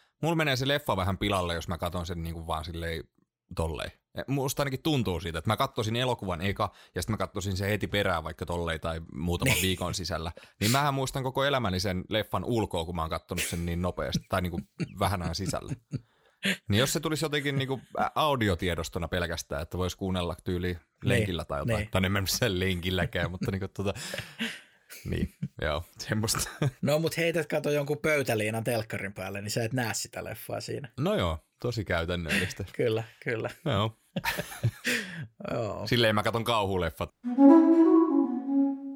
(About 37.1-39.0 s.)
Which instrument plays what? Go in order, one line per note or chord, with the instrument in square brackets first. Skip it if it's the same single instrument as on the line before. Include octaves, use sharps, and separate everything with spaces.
[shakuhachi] B3
C#4
E4
E4
F#4
E4
C#4
B3
C#4